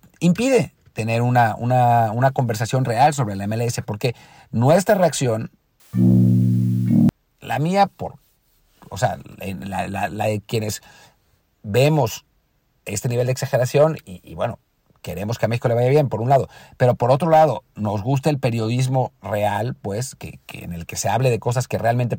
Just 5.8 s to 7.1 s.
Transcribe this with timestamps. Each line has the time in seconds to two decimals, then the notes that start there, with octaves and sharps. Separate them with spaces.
5.93 A#2 F#3 B3 E4
6.86 D#3 G3 A#3 D4